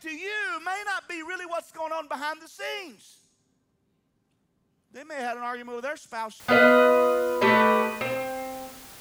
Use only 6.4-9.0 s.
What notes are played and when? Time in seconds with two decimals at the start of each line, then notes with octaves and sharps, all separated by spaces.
6.48 B3 F4 B4 D#5
7.41 A3 G4 B4 D#5
8.01 C4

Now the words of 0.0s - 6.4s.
to you may not be really what's going on behind the scenes. They may have had an argument with their spouse